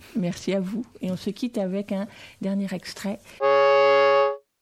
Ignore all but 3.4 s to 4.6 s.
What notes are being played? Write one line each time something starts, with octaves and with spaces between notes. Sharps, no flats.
G#4 C#5